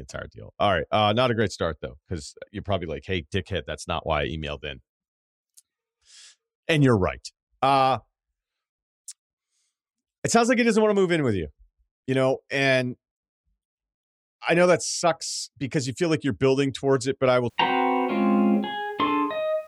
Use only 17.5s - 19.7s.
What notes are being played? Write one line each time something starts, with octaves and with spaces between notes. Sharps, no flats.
C4 F#4 B4 G5 A#5
G#3 C4 C#4 F4
G#4
D4 G#4 A4 C6
D#5